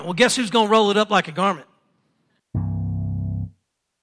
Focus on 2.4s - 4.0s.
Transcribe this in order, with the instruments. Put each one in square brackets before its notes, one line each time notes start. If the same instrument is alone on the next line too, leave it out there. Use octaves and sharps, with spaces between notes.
[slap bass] C2 G2 E3 A#3